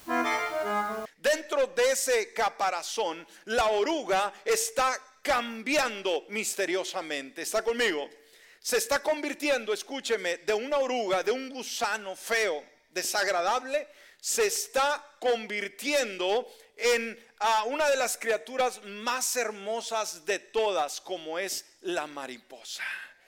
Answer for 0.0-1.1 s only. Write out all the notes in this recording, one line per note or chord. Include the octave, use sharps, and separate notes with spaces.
B3 E4 F4
A4 D#5 C6 D6
F5
D#4
G#3 G#4
A3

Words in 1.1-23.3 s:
Dentro de ese caparazón, la oruga está cambiando misteriosamente. ¿Está conmigo? Se está convirtiendo, escúcheme, de una oruga, de un gusano feo, desagradable, se está convirtiendo en una de las criaturas más hermosas de todas, como es la mariposa.